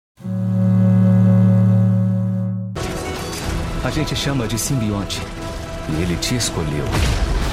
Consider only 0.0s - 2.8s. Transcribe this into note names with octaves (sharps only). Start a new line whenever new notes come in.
A2 F#3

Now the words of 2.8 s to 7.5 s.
A gente chama de simbionte. E ele te escolheu.